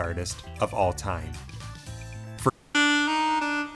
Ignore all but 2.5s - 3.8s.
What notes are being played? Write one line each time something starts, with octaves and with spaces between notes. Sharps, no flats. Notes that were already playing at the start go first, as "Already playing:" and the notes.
D4
D#4
D4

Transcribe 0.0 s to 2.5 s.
artist of all time. For